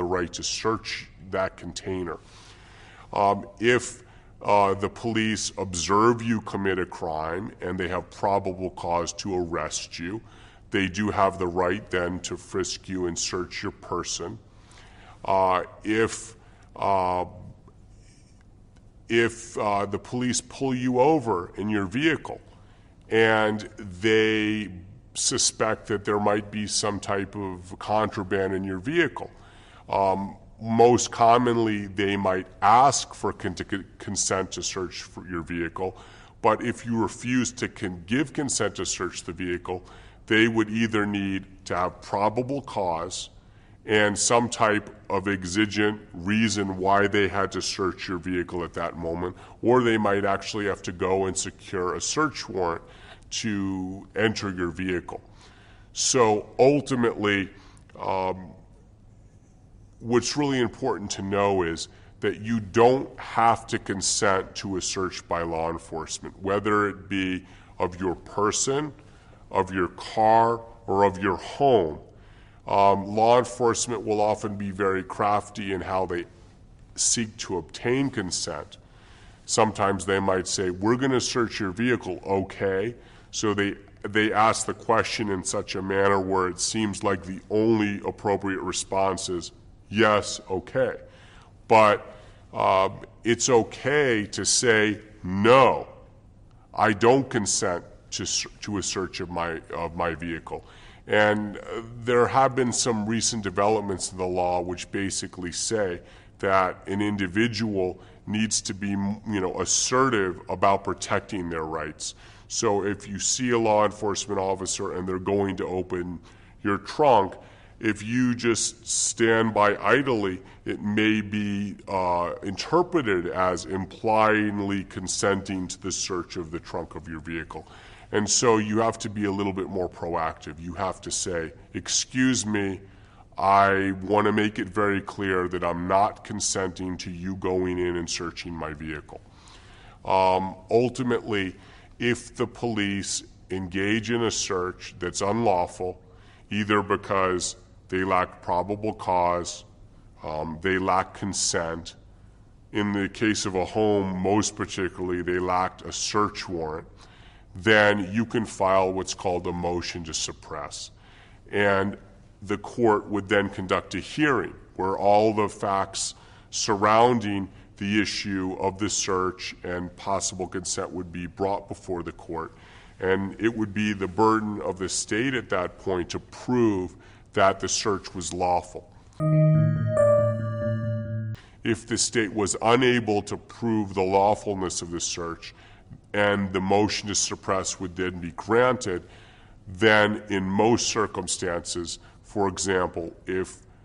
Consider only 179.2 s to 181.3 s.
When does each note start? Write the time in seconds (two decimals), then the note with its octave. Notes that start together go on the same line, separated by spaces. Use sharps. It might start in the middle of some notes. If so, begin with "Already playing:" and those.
Already playing: D#3 D#5
179.33 D#3
179.55 A2
179.76 A2
179.97 A2 D5
180.18 A2
180.40 A2
180.62 A2
180.83 A2
181.05 A2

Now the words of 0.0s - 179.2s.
the right to search that container. Um, if uh, the police observe you commit a crime and they have probable cause to arrest you, they do have the right then to frisk you and search your person. Uh, if uh, if uh, the police pull you over in your vehicle and they suspect that there might be some type of contraband in your vehicle. Um, most commonly, they might ask for con- consent to search your vehicle, but if you refuse to con- give consent to search the vehicle, they would either need to have probable cause and some type of exigent reason why they had to search your vehicle at that moment, or they might actually have to go and secure a search warrant to enter your vehicle. So ultimately, um, what's really important to know is that you don't have to consent to a search by law enforcement, whether it be of your person, of your car, or of your home. Um, law enforcement will often be very crafty in how they seek to obtain consent. Sometimes they might say, We're going to search your vehicle, okay? So they they ask the question in such a manner where it seems like the only appropriate response is yes, okay. But uh, it's okay to say no. I don't consent to, to a search of my of my vehicle. And uh, there have been some recent developments in the law which basically say that an individual needs to be, you know, assertive about protecting their rights. So if you see a law enforcement officer and they're going to open your trunk, if you just stand by idly, it may be uh, interpreted as implyingly consenting to the search of the trunk of your vehicle. And so you have to be a little bit more proactive. You have to say, Excuse me, I want to make it very clear that I'm not consenting to you going in and searching my vehicle. Um, ultimately, if the police engage in a search that's unlawful, either because they lack probable cause, um, they lack consent. In the case of a home, most particularly, they lacked a search warrant. Then you can file what's called a motion to suppress. And the court would then conduct a hearing where all the facts surrounding the issue of the search and possible consent would be brought before the court. And it would be the burden of the state at that point to prove that the search was lawful.